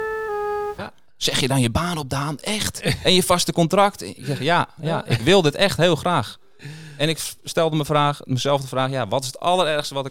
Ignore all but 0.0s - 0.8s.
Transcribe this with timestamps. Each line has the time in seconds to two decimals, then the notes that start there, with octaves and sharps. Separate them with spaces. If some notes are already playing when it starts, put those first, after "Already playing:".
Already playing: A4
0.28 G#4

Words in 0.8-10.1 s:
ja. Zeg je dan je baan op, Daan? Echt? En je vaste contract? Ik zeg, ja, ja, ik wil dit echt heel graag. En ik stelde me vraag, mezelf de vraag, ja, wat is het allerergste wat er